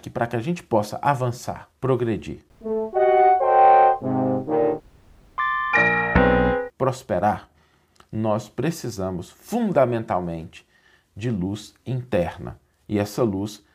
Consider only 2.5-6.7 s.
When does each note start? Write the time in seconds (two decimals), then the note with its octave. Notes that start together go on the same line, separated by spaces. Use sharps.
2.63 A3
2.94 F#4 G4 D#5 F#5
3.41 F#4 A4 C5 C#5 D#5 G5
4.02 G#2 C3
4.47 D#2 A#2 D3 D#3
5.38 C6 D6 A6
5.73 A#1 A#4 G#5 F6 A#6 D7
6.15 B1 C4 G#4 B4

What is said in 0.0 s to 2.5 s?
que para que a gente possa avançar, progredir,